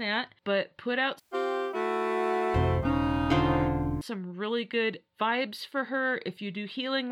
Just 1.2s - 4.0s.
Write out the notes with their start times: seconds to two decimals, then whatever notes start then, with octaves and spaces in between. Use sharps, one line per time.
1.33 C4 F4 G4
1.73 A3 E4 F#4
2.54 A1 F2 C3 C5
2.83 E1 C#3 C#4 D#4
3.30 D3 F4 C5